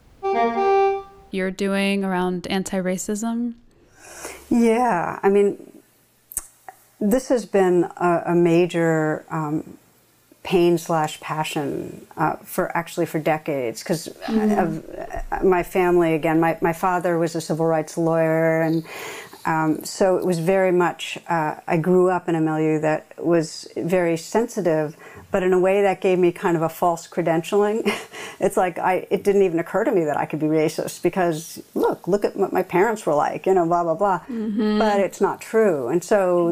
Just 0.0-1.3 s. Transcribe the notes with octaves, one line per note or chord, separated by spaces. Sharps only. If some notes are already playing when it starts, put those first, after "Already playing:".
G4
A#3
A#3
G4